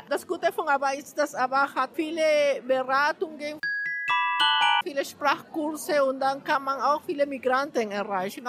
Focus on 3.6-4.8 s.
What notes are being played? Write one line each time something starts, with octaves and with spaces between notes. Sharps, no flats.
G#6
B6
B5 D6 B6 E7
A5 D6 F#6 F#7 G7
G#5 A#5 F#6 D7 F#7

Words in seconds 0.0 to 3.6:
das Gute von ABBA ist, dass ABBA hat viele Beratungen,